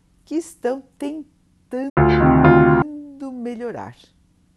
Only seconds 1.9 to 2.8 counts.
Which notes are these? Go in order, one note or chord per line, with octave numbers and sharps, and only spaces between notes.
D2 F4
C3 D#3
D2 F4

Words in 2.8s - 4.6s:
melhorar.